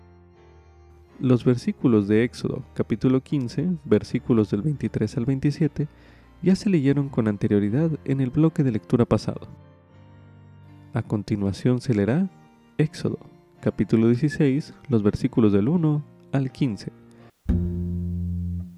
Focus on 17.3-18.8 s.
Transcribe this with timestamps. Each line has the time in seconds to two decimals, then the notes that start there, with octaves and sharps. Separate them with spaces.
17.49 F2